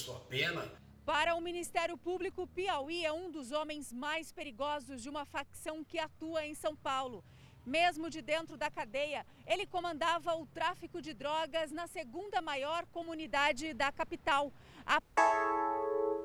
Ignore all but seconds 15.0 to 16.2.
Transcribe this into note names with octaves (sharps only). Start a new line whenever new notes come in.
E4 G#4 A4 C#5 E5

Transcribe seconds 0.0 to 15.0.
sua pena. Para o Ministério Público, Piauí é um dos homens mais perigosos de uma facção que atua em São Paulo. Mesmo de dentro da cadeia, ele comandava o tráfico de drogas na segunda maior comunidade da capital, a